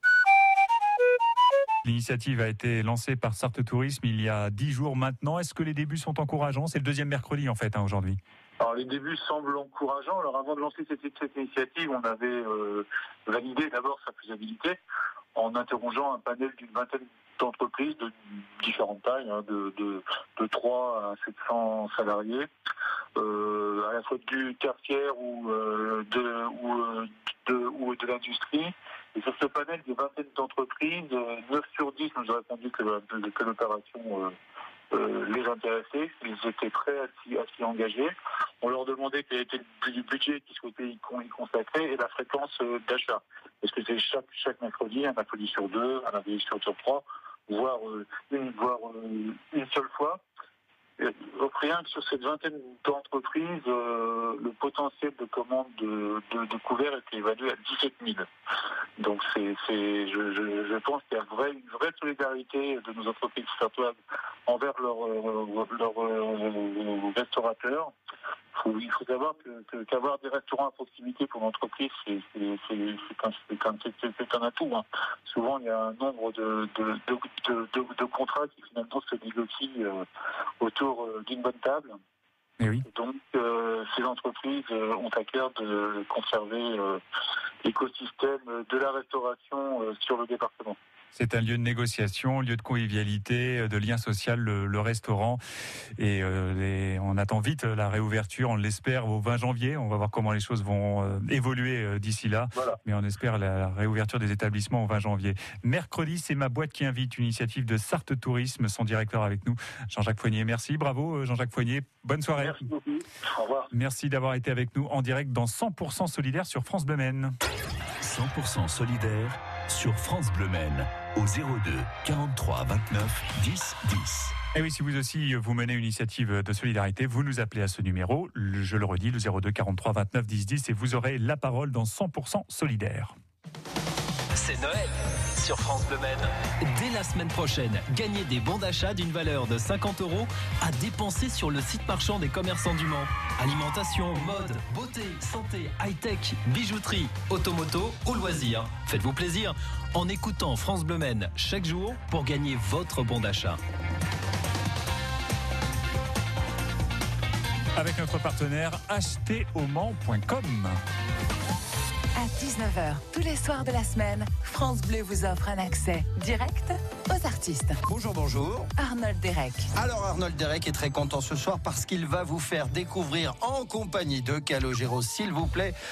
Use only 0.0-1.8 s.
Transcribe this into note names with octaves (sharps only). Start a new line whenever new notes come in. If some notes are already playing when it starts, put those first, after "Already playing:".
F#6
G5
G5
A#5
G#5
B4
A#5
B5
C#5
A5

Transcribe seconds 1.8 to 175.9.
L'initiative a été lancée par Sartre Tourisme il y a 10 jours maintenant. Est-ce que les débuts sont encourageants? C'est le deuxième mercredi en fait hein, aujourd'hui. Alors les débuts semblent encourageants. Alors avant de lancer cette, initiative, on avait euh, validé d'abord sa faisabilité en interrogeant un panel d'une vingtaine d'entreprises de différentes tailles, hein, de, de, de 3 à 700 salariés, à la fois du tertiaire ou euh, de ou euh, de, ou de l'industrie. Et sur ce panel de vingtaine d'entreprises, 9 sur 10 nous ont répondu que, que l'opération les intéressait, ils étaient prêts à s'y engager. On leur demandait quel était le budget qu'ils souhaitaient y consacrer et la fréquence d'achat. Est-ce que c'est chaque, chaque mercredi, un mercredi sur deux, un mercredi sur trois, voire une, voire une seule fois rien que sur cette vingtaine d'entreprises, euh, le potentiel de commande de, de, couverts est évalué à 17 000. Donc c'est, je, pense qu'il y a une vraie solidarité de nos entreprises envers leurs leur, euh, restaurateurs. Il faut savoir qu'avoir des restaurants à proximité pour l'entreprise, c'est, un, atout. Hein. Souvent, il y a un nombre de, de, de, de contrats qui finalement se négocient euh, autour euh, d'une bonne table. Et oui. Donc, euh, ces entreprises ont à cœur de conserver l'écosystème de la restauration sur le département. C'est un lieu de négociation, lieu de convivialité, euh, de lien social, le, restaurant. Et, euh, on attend vite la réouverture, on l'espère au 20 janvier. On va voir comment les choses vont euh, évoluer d'ici là. Mais on espère la réouverture des établissements au 20 janvier. Mercredi, c'est ma boîte qui invite une initiative de Sarthe Tourisme. Son directeur avec nous, Jean-Jacques Foignier. Merci, bravo Jean-Jacques Foignier. Bonne soirée. Merci beaucoup. Au revoir. Merci d'avoir été avec nous en direct dans 100% solidaire sur France Bleu 100% solidaire sur France Bleu au 02 43 29 10 10. Et oui, si vous aussi vous menez une initiative de solidarité, vous nous appelez à ce numéro, je le redis, le 02 43 29 10 10 et vous aurez la parole dans 100% solidaire. C'est Noël sur France Bleu Maine. Dès la semaine prochaine, gagnez des bons d'achat d'une valeur de 50 euros à dépenser sur le site marchand des commerçants du Mans. Alimentation, mode, beauté, santé, high-tech, bijouterie, automoto ou loisirs. Faites-vous plaisir en écoutant France Bleu Maine chaque jour pour gagner votre bon d'achat. Avec notre partenaire acheterauman.com. À 19h, tous les soirs de la semaine, France Bleu vous offre un accès direct aux artistes. Bonjour, bonjour. Arnold Derek. Alors Arnold Derek est très content ce soir parce qu'il va vous faire découvrir en compagnie de Calogero, s'il vous plaît,